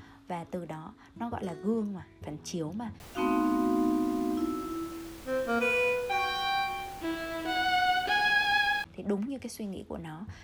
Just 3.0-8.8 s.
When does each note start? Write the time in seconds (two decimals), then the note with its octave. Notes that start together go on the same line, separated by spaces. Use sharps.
3.15 A3 B3 C4 D#4 F#4 F5
4.37 E4
5.26 C4
5.47 A#3
5.61 B4
6.10 F#4 G5
7.02 E4
7.47 F#5
8.08 G#5